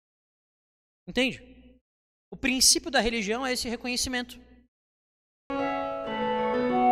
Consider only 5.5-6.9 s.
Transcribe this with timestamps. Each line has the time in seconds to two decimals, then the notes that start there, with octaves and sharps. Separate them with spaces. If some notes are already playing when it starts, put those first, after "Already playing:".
Already playing: C#4 B4 C#5
5.59 E5
6.06 A3 B4
6.21 B4
6.38 C#5
6.53 B3 A4
6.69 F#4